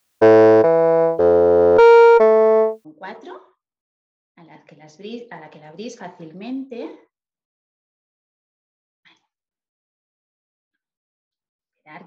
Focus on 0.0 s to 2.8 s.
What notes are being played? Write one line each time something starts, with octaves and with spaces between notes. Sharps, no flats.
A2
E3
F2
A#4
A3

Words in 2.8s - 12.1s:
en cuatro, a la que, las a la, que la abrís fácilmente. Esperar